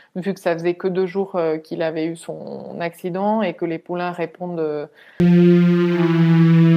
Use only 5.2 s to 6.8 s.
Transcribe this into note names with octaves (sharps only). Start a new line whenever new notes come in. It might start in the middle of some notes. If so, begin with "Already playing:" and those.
Already playing: F3
E3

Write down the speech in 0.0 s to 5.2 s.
vu que ça faisait que deux jours qu'il avait eu son accident et que les poulains répondent